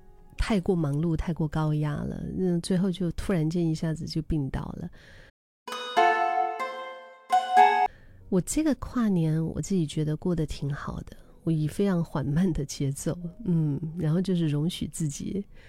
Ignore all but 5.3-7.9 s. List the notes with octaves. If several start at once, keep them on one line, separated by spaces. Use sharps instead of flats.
B4 D#6
F4 A4 F#5
C5
C5 F#5
G#4 F#5 A5 A#5